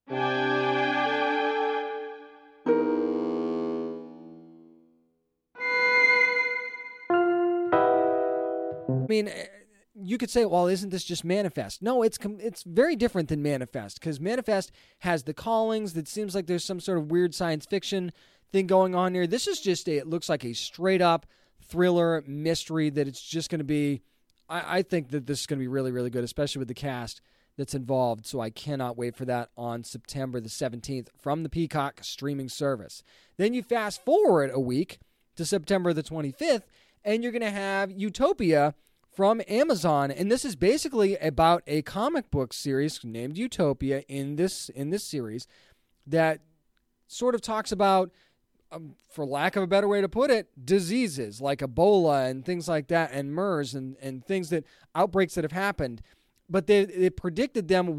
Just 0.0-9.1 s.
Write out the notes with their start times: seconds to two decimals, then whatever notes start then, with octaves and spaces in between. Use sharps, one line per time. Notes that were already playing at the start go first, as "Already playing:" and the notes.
0.11 C3 D4 G5 G#5
1.06 A4
2.66 E2 D#4 A#4
5.60 B4 C7
7.10 F4 F6
7.72 E4 G4 B4 D#5 E5 F#5
8.89 C3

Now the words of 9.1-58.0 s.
mean, eh, you could say, well, isn't this just Manifest? No, it's it's very different than Manifest because Manifest has the callings. That seems like there's some sort of weird science fiction thing going on here. This is just a, it looks like a straight up thriller mystery that it's just going to be. I, I think that this is going to be really really good, especially with the cast that's involved. So I cannot wait for that on September the 17th from the Peacock streaming service. Then you fast forward a week to September the 25th, and you're going to have Utopia from Amazon, and this is basically about a comic book series named Utopia in this in this series that sort of talks about um, for lack of a better way to put it, diseases like Ebola and things like that, and MERS and, and things that outbreaks that have happened but they, they predicted them